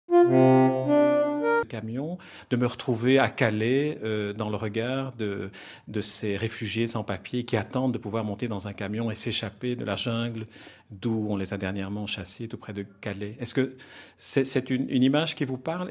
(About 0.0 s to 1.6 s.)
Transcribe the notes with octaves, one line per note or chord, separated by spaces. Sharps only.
F4
C3
D4
A#4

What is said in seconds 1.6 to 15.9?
camions, de me retrouver à Calais euh, dans le regard de, ces réfugiés sans papier qui attendent de pouvoir monter dans un camion et s'échapper de la jungle d'où on les a dernièrement chassés tout près de Calais. Est-ce que c'est une, image qui vous parle?